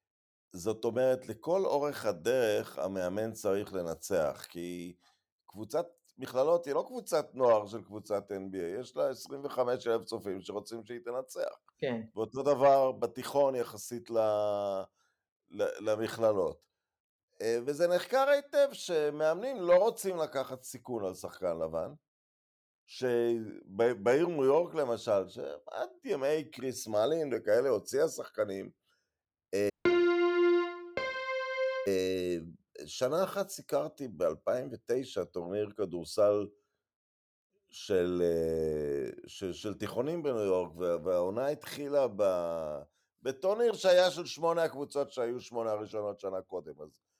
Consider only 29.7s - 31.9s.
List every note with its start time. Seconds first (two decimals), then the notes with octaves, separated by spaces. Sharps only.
29.85 F4
30.97 C5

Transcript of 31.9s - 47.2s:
שנה אחת סיקרתי ב-2009 טורניר כדורסל של, אה, של, של תיכונים בניו יורק, והעונה התחילה ב... בטורניר שהיה של שמונה הקבוצות שהיו שמונה הראשונות שנה קודם, אז